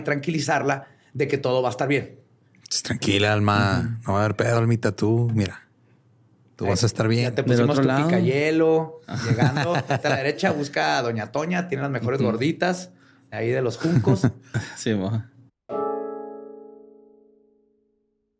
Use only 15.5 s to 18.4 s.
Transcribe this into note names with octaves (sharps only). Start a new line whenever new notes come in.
A3 C#4 G#4 D5 E5